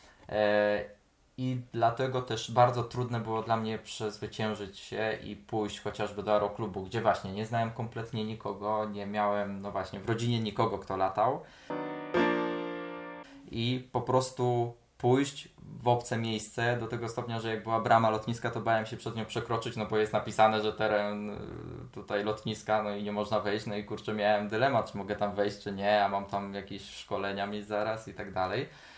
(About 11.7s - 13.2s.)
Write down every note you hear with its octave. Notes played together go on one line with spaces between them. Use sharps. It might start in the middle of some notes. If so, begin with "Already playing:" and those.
Already playing: D#3 F#3 B3 D4
F3 A#3 D4